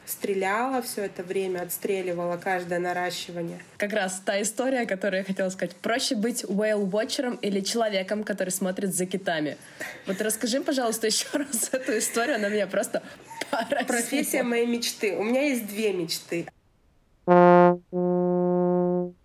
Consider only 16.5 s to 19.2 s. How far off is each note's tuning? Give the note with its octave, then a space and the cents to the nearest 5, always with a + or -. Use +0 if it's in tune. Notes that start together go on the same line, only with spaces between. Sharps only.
F3 +20
F3 +35